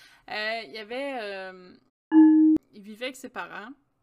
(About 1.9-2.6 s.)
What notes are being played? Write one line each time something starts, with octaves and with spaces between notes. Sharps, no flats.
D#4